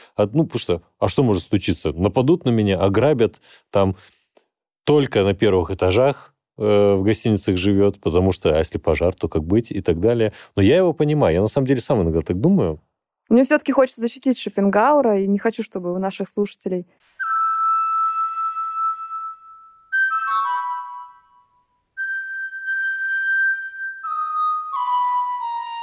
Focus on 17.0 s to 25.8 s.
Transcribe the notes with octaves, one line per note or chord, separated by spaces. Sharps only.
G6
E6
G6
E6
C#6
B5
G6
G6
E6
D#6
C#6
B5
A#5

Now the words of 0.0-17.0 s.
Ну, потому что, а что может случиться? Нападут на меня, ограбят там только на первых этажах, э, в гостиницах живет, потому что, а если пожар, то как быть и так далее. Но я его понимаю. Я на самом деле сам иногда так думаю. Мне все-таки хочется защитить Шопенгауэра, и не хочу, чтобы у наших слушателей